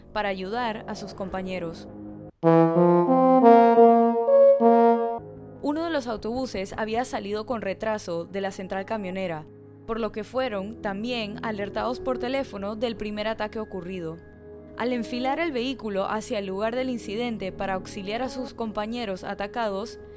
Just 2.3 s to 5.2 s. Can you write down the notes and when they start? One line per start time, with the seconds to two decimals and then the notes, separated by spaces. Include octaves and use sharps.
2.44 E3
2.76 F3
3.08 C4
3.42 A#3
3.77 A#3
4.28 C#5
4.61 A#3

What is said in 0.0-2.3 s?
para ayudar a sus compañeros.